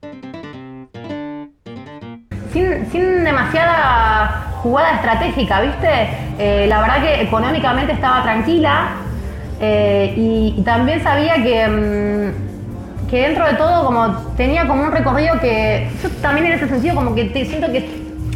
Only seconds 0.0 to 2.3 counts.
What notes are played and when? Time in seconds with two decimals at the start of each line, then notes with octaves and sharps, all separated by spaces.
0.03 D3 D4
0.12 C3 C4
0.22 C3 C4
0.34 E3 E4
0.43 D3 D4
0.53 C3 C4
0.94 A#2 A#3
1.04 E4
1.09 D3 D4
1.66 A#2 A#3
1.76 C3 C4
1.86 D3 D4
2.01 A#2 A#3